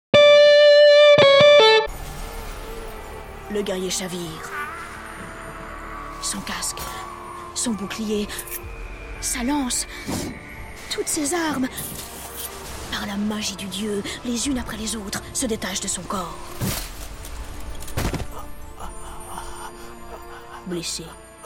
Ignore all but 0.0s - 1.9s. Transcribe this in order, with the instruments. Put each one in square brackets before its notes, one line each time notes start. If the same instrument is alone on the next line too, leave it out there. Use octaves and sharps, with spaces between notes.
[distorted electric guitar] D5
D5
C#5
D5
A4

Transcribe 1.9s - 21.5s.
Le guerrier chavire. Son casque, son bouclier, sa lance, toutes ses armes, par la magie du dieu, les unes après les autres, se détachent de son corps. Blessé,